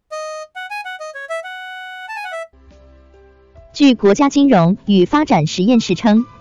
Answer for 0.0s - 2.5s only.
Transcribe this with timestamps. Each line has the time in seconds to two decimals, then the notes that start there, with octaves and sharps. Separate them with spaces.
0.12 D#5
0.56 F#5
0.71 G#5
0.85 F#5
1.00 D#5
1.15 C#5
1.30 E5
1.44 F#5
2.08 A5
2.16 G#5
2.24 F#5
2.32 E5